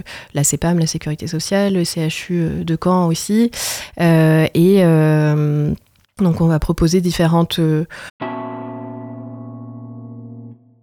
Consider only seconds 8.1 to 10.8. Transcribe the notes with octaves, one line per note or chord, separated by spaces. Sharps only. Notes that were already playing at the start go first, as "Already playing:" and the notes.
A#2 B3 C#4 F#4 E5 A5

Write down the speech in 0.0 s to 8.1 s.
la CEPAM, la Sécurité sociale, le CHU de Caen aussi. et donc on va proposer différentes